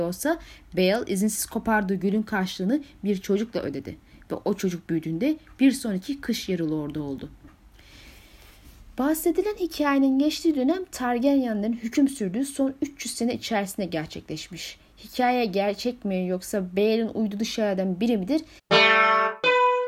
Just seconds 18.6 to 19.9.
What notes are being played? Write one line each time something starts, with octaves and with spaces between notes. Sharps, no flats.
G3 A3
B4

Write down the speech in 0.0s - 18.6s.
olsa Bale izinsiz kopardığı gülün karşılığını bir çocukla ödedi. Ve o çocuk büyüdüğünde bir sonraki kış yarılı orada oldu. Bahsedilen hikayenin geçtiği dönem Targaryenlerin hüküm sürdüğü son 300 sene içerisinde gerçekleşmiş. Hikaye gerçek mi yoksa Bale'in uydurduğu şeylerden biri midir